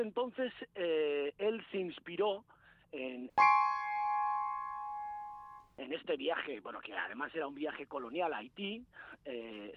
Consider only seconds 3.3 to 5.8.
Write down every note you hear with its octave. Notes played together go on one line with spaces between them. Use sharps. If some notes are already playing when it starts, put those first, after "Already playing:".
G#5 C6 C#6 C7 D7